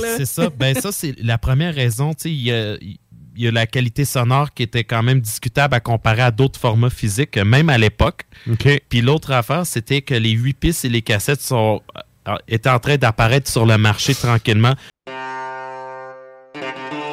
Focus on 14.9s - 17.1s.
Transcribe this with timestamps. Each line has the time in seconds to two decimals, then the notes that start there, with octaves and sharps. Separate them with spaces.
15.07 C3
16.55 D3
16.62 C3
16.76 C3
16.91 D3